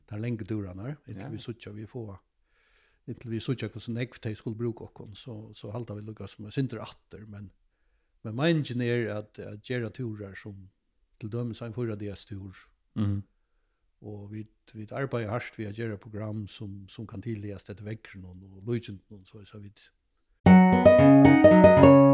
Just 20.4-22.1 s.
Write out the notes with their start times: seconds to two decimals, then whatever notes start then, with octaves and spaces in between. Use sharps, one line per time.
20.46 F#3 F#5
20.72 B3
20.85 D#5
20.98 C#3
21.24 D#4 F#5
21.44 D#5
21.51 F#3
21.64 D#5
21.77 C#3
21.83 C#5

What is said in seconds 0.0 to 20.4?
de lenge turene, inntil ja. vi sutja vi får inntil vi suttet hvordan jeg de skulle bruke oss, så, så halda vi lukket som synder atter, men men meningen er at, at gjøre turer som til dømes en forra dias tur. Mm -hmm. Og vi, vi arbeider hardt ved å gjøre program som, som kan tilgjøres etter vekkeren og løsenten, så, så vi